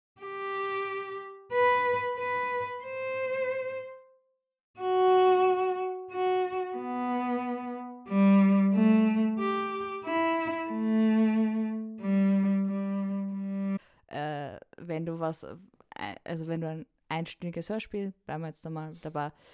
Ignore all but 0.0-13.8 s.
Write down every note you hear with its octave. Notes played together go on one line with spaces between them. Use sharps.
G4
B4
B4
C5
F#4
F#4
B3
G3
A3
G4
E4
A3
G3
G3
G3